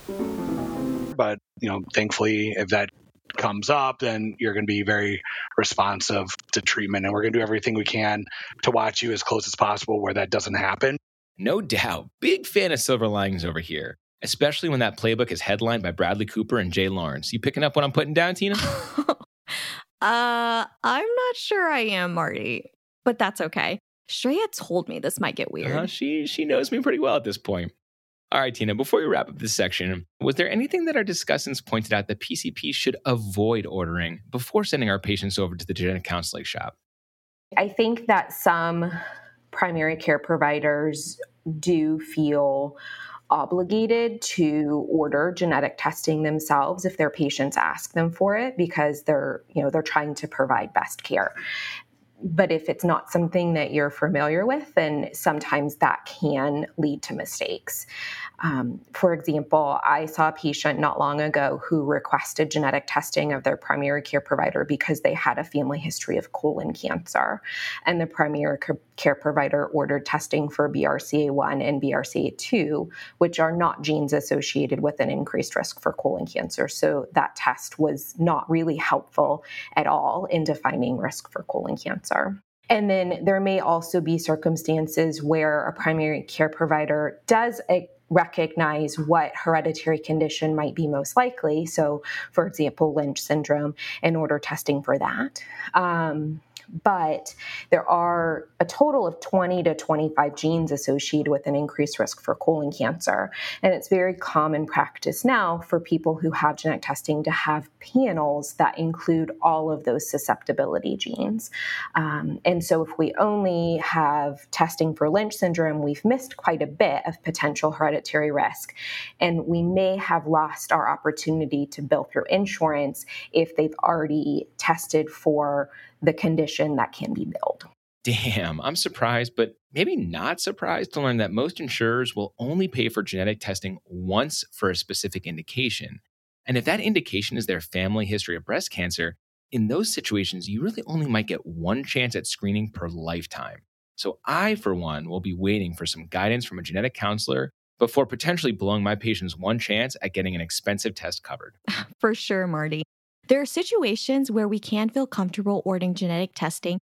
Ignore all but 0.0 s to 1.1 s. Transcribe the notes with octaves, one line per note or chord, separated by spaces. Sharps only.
G3
F#2 F#3 A3
F2 F3
C3 E3
B1 B2
C#3 C4
C3
B2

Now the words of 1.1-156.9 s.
But you know, thankfully, if that comes up, then you're going to be very responsive to treatment, and we're going to do everything we can to watch you as close as possible where that doesn't happen. No doubt. Big fan of silver linings over here, especially when that playbook is headlined by Bradley Cooper and Jay Lawrence. You picking up what I'm putting down, Tina? uh, I'm not sure I am, Marty, but that's okay. Shreya told me this might get weird. Uh, she she knows me pretty well at this point. All right, Tina, before we wrap up this section, was there anything that our discussants pointed out that PCP should avoid ordering before sending our patients over to the genetic counseling shop? I think that some primary care providers do feel obligated to order genetic testing themselves if their patients ask them for it because they're you know they're trying to provide best care but if it's not something that you're familiar with, then sometimes that can lead to mistakes. Um, for example, I saw a patient not long ago who requested genetic testing of their primary care provider because they had a family history of colon cancer. And the primary care provider ordered testing for BRCA1 and BRCA2, which are not genes associated with an increased risk for colon cancer. So that test was not really helpful at all in defining risk for colon cancer. And then there may also be circumstances where a primary care provider does a recognize what hereditary condition might be most likely. So, for example, Lynch syndrome, and order testing for that. Um, but there are a total of 20 to 25 genes associated with an increased risk for colon cancer. And it's very common practice now for people who have genetic testing to have panels that include all of those susceptibility genes. Um, and so if we only have testing for Lynch syndrome, we've missed quite a bit of potential hereditary risk. And we may have lost our opportunity to bill through insurance if they've already tested for the condition that can be billed. Damn, I'm surprised, but maybe not surprised to learn that most insurers will only pay for genetic testing once for a specific indication. And if that indication is their family history of breast cancer, in those situations, you really only might get one chance at screening per lifetime. So I, for one, will be waiting for some guidance from a genetic counselor before potentially blowing my patients one chance at getting an expensive test covered. For sure, Marty. There are situations where we can feel comfortable ordering genetic testing,